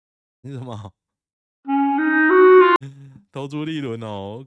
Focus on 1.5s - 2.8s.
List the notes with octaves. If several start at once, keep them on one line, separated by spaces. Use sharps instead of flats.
C#4
D#4
F#4
F4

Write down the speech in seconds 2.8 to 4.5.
投朱立伦哦？